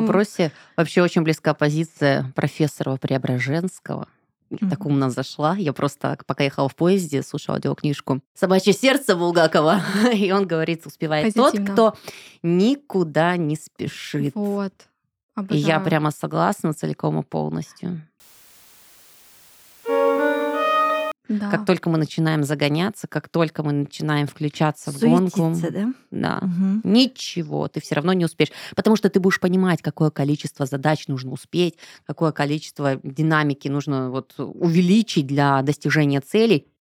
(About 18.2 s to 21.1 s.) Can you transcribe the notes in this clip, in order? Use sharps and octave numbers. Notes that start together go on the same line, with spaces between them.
C#4 A#4
D4
D#5